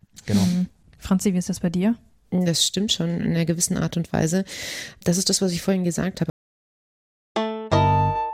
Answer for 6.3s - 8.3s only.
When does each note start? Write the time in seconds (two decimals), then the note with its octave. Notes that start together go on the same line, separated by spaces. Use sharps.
7.36 A3 A4
7.72 G1 E4 A#4 D#5 A5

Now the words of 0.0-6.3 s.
Genau. Mhm. Franzi, wie ist das bei dir? Das stimmt schon in einer gewissen Art und Weise. Das ist das, was ich vorhin gesagt habe.